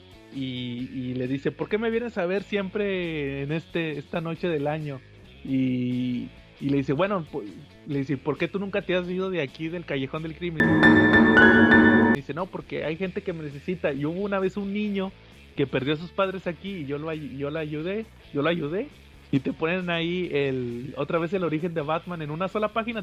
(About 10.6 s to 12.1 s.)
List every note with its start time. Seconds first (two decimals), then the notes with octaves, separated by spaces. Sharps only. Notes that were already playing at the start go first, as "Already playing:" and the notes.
Already playing: E3 G#6 A6
10.69 G#2
10.83 A6
11.13 A3 A6
11.37 F#6
11.42 G#6
11.57 G#2
11.71 A6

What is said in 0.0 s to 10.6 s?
y, le dice, ¿por qué me vienes a ver siempre en este, esta noche del año? Y, y le dice, bueno, pues, le dice, ¿por qué tú nunca te has ido de aquí del callejón del crimen?